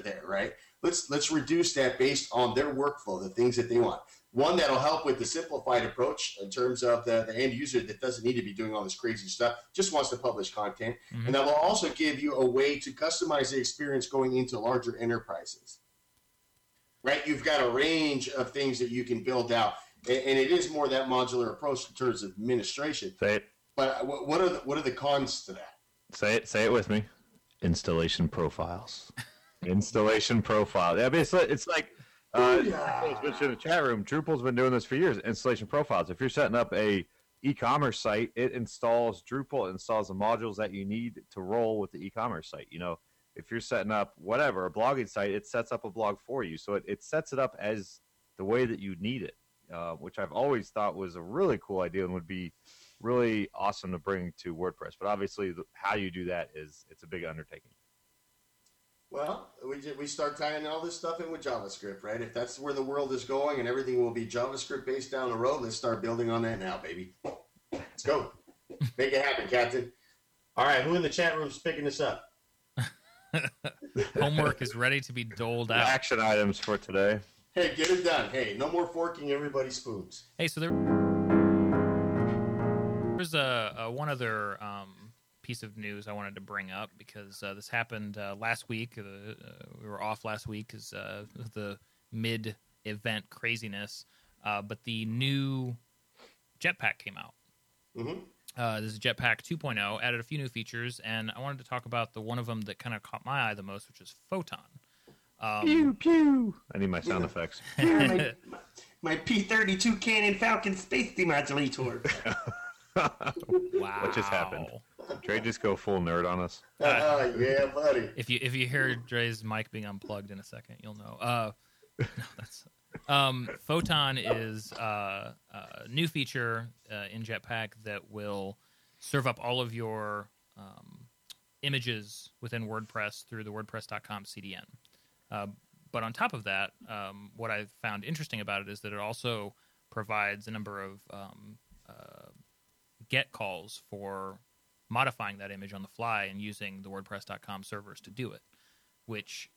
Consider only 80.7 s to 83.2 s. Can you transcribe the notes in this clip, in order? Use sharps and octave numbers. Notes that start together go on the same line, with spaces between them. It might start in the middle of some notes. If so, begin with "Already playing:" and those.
Already playing: G2 E3 G#3 C4 E4
G2 E3 G#3 C4 E4
G2 E3 G#3 C4 E4
G2 E3 G#3 C4 E4
A#2 F3 G#3
A#2 F3 G#3
A#2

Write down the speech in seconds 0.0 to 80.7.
there, right? Let's let's reduce that based on their workflow, the things that they want. One that'll help with the simplified approach in terms of the, the end user that doesn't need to be doing all this crazy stuff, just wants to publish content, Mhm. and that will also give you a way to customize the experience going into larger enterprises right? You've got a range of things that you can build out, and, and it is more that modular approach in terms of administration. Say it. But what what are the, what are the cons to that? Say it. Say it with me. Installation profiles. Installation profile. I mean, it's, it's like uh, Booyah. I was mentioning in the chat room. Drupal's been doing this for years. Installation profiles. If you're setting up a e-commerce site, it installs Drupal, it installs the modules that you need to roll with the e-commerce site. You know, if you're setting up whatever a blogging site, it sets up a blog for you. So it, it sets it up as the way that you need it, uh, which I've always thought was a really cool idea and would be really awesome to bring to WordPress. But obviously, the, how you do that is it's a big undertaking. Well, we we start tying all this stuff in with JavaScript, right? If that's where the world is going and everything will be JavaScript based down the road, let's start building on that now, baby. Let's go. Make it happen, Captain. All right, who in the chat room is picking this up? homework is ready to be doled out. Action items for today. Hey, get it done. Hey, no more forking everybody spoons. Hey, so there